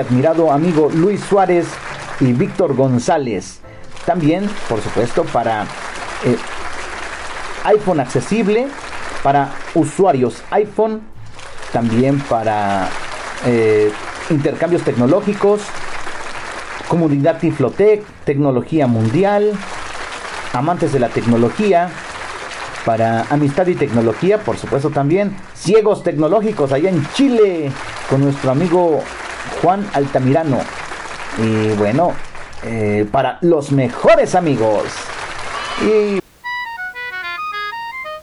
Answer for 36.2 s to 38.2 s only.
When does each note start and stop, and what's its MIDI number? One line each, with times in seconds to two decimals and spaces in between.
36.45 36.62 83
36.65 36.77 82
36.77 36.88 78
36.95 37.08 71
37.11 37.22 66
37.23 37.34 65
37.38 37.49 87
37.52 37.70 68
37.72 37.89 82
37.92 38.00 84
38.05 38.16 75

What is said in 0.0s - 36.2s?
admirado amigo Luis Suárez y Víctor González. También, por supuesto, para eh, iPhone accesible, para usuarios iPhone, también para eh, intercambios tecnológicos, comunidad Tiflotec, tecnología mundial, amantes de la tecnología, para amistad y tecnología, por supuesto también, ciegos tecnológicos allá en Chile, con nuestro amigo Juan Altamirano. Y bueno, eh, para los mejores amigos. Y